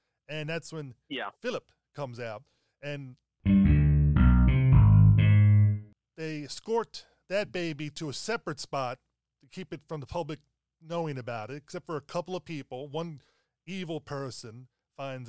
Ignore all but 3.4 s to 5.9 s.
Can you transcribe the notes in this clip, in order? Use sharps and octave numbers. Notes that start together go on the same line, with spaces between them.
G2
D2
B1
C3
G#1
G#2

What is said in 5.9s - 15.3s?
they escort that baby to a separate spot to keep it from the public knowing about it, except for a couple of people. One evil person finds